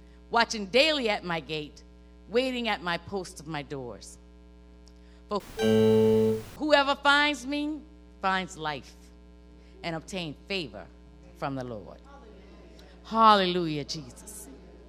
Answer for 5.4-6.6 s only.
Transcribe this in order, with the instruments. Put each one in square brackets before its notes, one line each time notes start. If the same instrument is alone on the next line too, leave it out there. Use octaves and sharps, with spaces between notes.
[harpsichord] A2 G5 [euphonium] A4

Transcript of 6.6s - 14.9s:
whoever finds me finds life and obtain favor from the Lord. Hallelujah, Jesus.